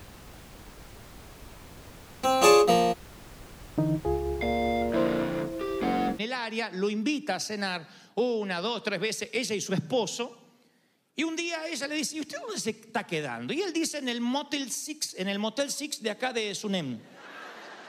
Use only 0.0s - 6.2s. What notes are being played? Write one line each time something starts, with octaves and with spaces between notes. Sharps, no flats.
C4
D4 F4 G#4 C#5 D5 A5
F3 A#3
D3 E3 D#4
C#2 F4 G#4
A#2 F5
F2 D3 E4 C5
G4
F#1 G#3 F#5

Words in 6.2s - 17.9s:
el área, lo invita a cenar una, dos, tres veces, ella y su esposo. Y un día ella le dice, ¿y usted dónde se está quedando? Y él dice, en el Motel Six, en el Motel Six de acá de Sunem.